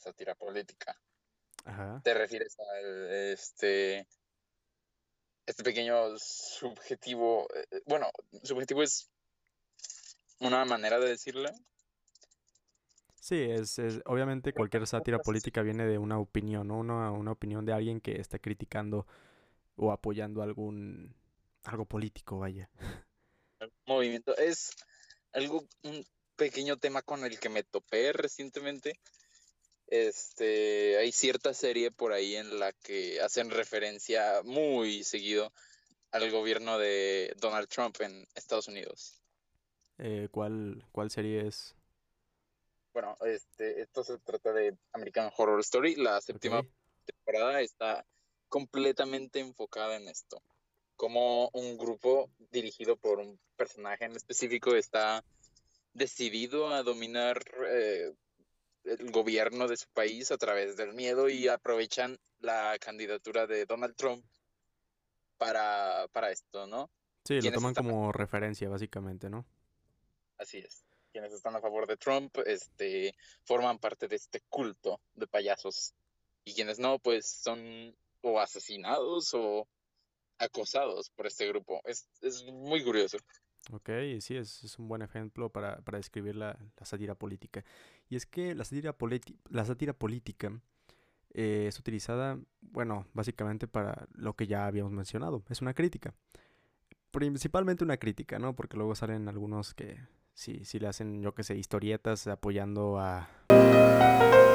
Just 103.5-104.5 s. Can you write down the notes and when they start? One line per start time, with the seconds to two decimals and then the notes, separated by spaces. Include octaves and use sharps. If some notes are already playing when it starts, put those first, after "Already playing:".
Already playing: A#2 G3 C4 D#5
103.72 D#5
104.01 F#5
104.20 A#4
104.32 C5